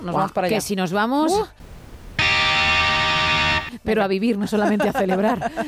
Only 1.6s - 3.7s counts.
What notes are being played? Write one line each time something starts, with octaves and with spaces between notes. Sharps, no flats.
D#4 G4